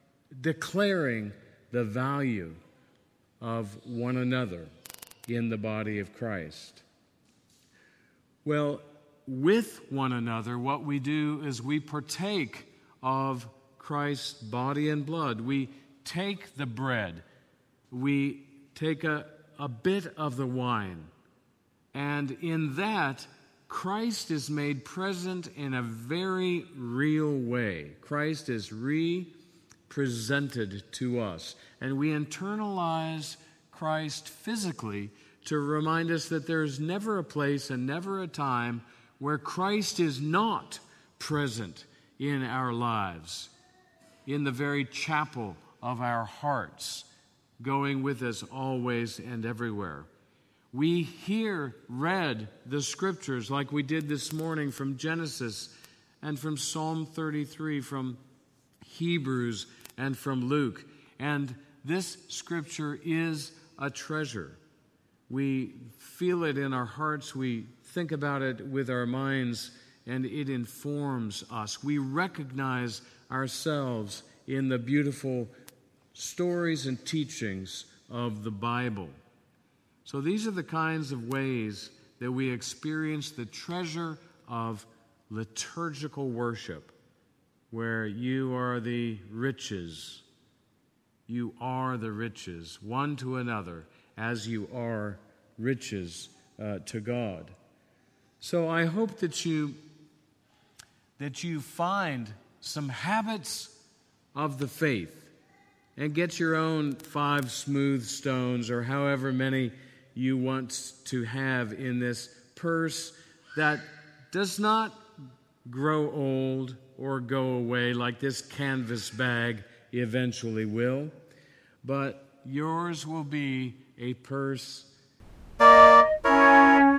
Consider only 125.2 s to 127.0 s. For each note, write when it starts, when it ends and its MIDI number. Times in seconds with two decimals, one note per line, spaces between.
125.60 126.00 58
125.60 126.00 74
125.60 126.12 75
126.25 126.95 61
126.25 126.78 64
126.25 126.78 70
126.25 126.78 73